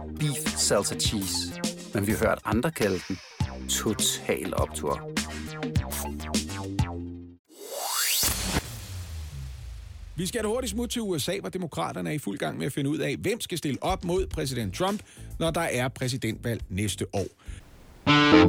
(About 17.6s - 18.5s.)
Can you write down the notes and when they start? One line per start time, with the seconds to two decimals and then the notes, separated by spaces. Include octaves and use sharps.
18.08 D3
18.32 F2 D#4 A4